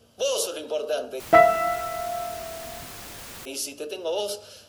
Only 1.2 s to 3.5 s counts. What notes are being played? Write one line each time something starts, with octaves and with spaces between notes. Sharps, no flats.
E5 F5 E6 B6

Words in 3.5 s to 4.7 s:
Y si te tengo vos,